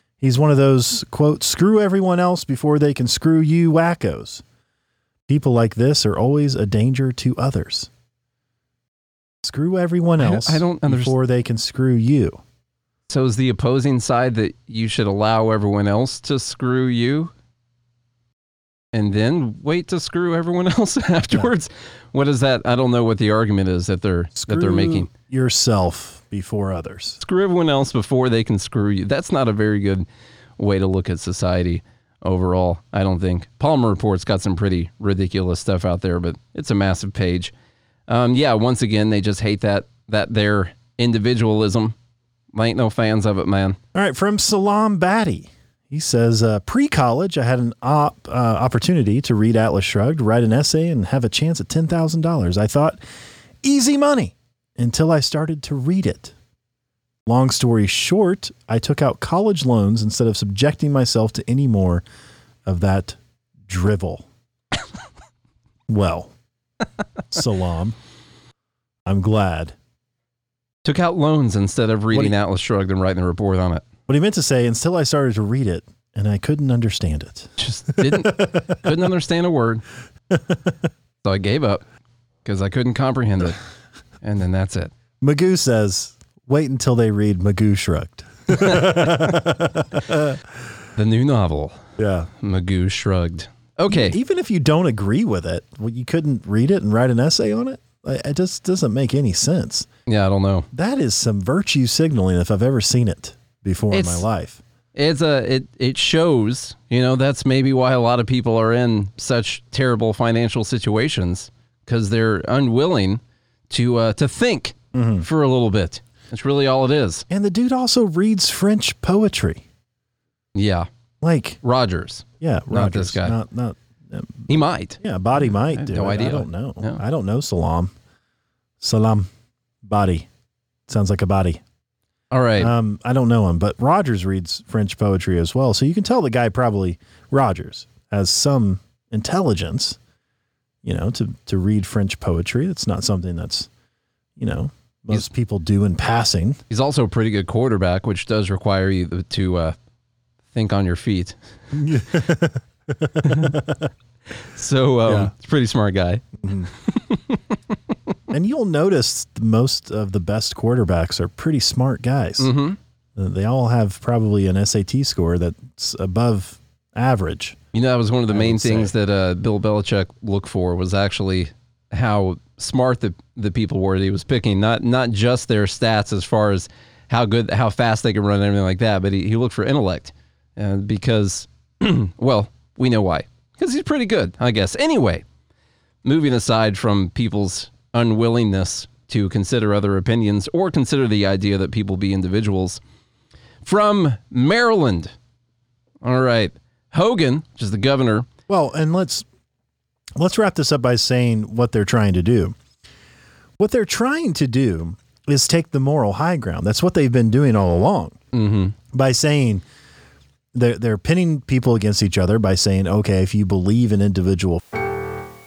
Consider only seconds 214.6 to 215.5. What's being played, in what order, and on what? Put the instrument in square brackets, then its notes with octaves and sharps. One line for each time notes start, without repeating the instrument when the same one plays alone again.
[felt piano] D#1 G4 A4 G5 C#7